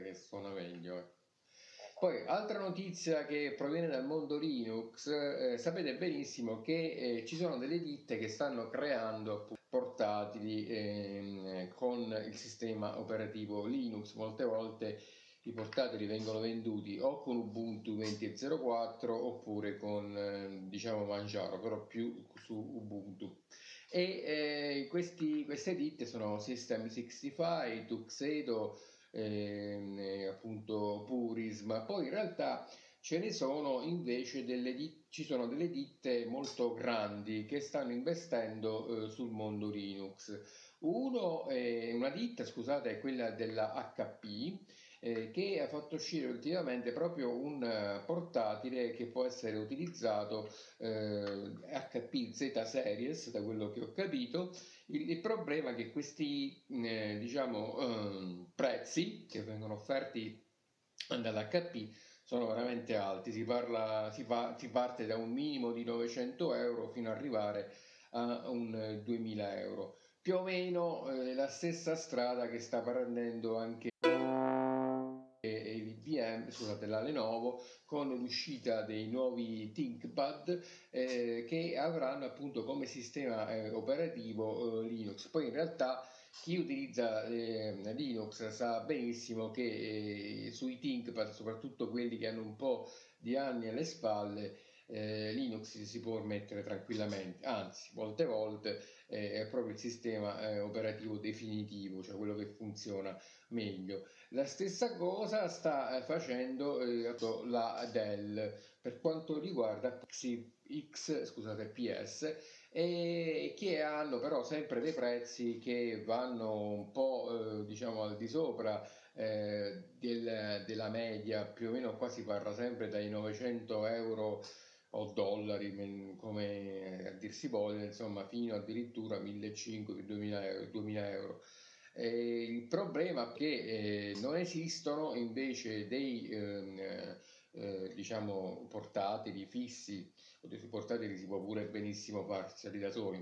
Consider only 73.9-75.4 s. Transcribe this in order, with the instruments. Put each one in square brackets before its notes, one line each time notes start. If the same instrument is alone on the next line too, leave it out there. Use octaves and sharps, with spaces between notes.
[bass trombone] C3 [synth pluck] E4 B4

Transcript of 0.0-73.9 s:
che suona meglio. Eh. Poi, altra notizia che proviene dal mondo Linux, eh, sapete benissimo che eh, ci sono delle ditte che stanno creando portatili eh, con il sistema operativo Linux. Molte volte i portatili vengono venduti o con Ubuntu 20.04 oppure con eh, diciamo Manjaro, però più su Ubuntu. E eh, questi, queste ditte sono System65, Tuxedo, eh, appunto Purism, poi in realtà ce ne sono invece delle ci sono delle ditte molto grandi che stanno investendo eh, sul mondo Linux. Uno, è una ditta, scusate, è quella della HP eh, che ha fatto uscire ultimamente proprio un uh, portatile che può essere utilizzato eh, HP Z Series, da quello che ho capito. Il, il problema è che questi eh, diciamo, ehm, prezzi che vengono offerti dall'HP sono veramente alti, si, parla, si, pa- si parte da un minimo di 900 euro fino ad arrivare a un 2000 euro più o meno eh, la stessa strada che sta prendendo anche